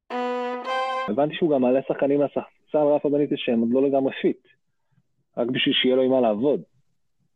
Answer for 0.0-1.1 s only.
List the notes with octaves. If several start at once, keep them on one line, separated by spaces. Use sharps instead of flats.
B3
C5 G5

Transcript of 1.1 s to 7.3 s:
הבנתי שהוא גם מעלה שחקנים מהספסל רפה בניטז שהם עוד לא לגמרי fit. רק בשביל שיהיה לו עם מה לעבוד.